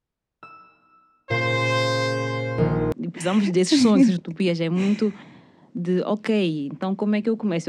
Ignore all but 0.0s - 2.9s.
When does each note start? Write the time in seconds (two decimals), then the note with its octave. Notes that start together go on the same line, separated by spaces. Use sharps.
0.43 E6
1.30 A#2 C#3 C5
2.58 A#1 D#3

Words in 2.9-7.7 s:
E precisamos desses sonhos, utopias. É muito de, ok, então como é que eu começo?